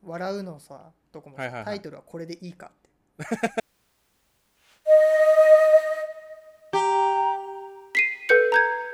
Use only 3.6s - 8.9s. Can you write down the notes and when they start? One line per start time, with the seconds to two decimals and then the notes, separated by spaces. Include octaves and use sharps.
4.87 D#5
6.73 G4 A#5
7.95 B6 C7 D#7
8.29 A4 B4 G6 C#7
8.52 A#5 G6 G#6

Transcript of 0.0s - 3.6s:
笑うのさとこもさ、はいはいはい。タイトルはこれでいいかって。